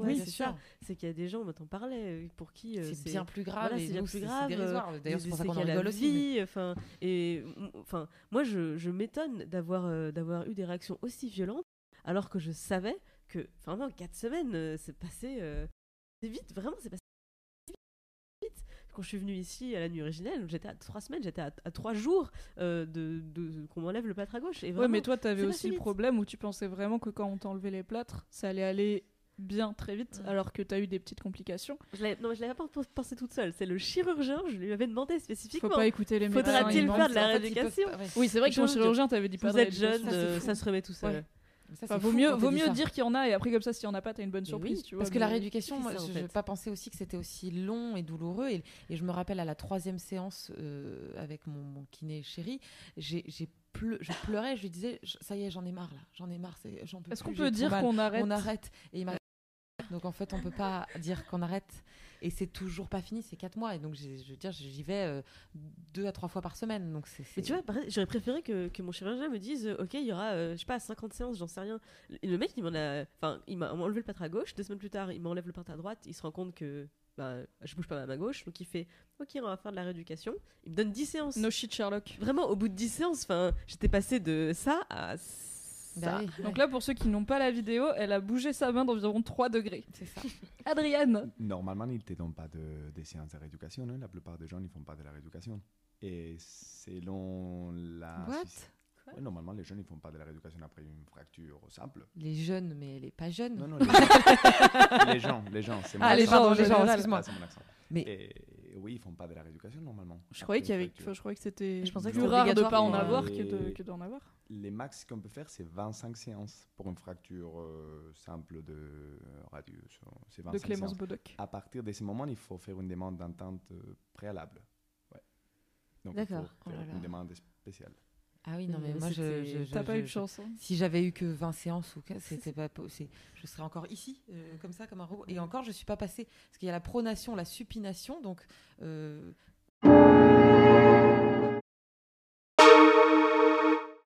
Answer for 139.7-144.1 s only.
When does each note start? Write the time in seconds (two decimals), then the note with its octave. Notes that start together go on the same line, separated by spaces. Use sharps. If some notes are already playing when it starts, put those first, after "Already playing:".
139.85 F1 A#1 F2 A#2 D4 G#4
142.59 D#4 A4 A#4 C#6 D#6